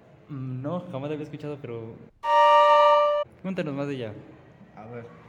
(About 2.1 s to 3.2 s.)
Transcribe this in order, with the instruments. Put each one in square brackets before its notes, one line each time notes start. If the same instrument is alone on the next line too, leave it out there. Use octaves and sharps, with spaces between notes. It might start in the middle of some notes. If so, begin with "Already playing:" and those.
[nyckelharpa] D5 [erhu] A#5